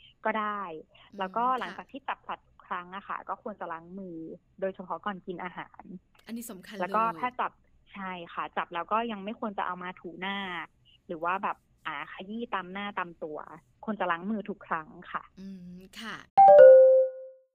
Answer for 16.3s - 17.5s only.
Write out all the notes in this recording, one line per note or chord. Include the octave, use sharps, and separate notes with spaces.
G5
D5
C5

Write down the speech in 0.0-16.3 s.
ก็ได้แล้วก็หลังจากที่จับสัตว์ทุกครั้งอะค่ะ ก็ควรจะล้างมือโดยเฉพาะก่อนกินอาหารอันนี้สำคัญแล้วก็เลยถ้าจับใช่ค่ะ จับแล้วก็ยังไม่ควรจะเอามาถูหน้าหรือว่าแบบอ่าขยี้ตามหน้าตามตัวควรจะล้างมือทุกครั้งค่ะ อืมค่ะ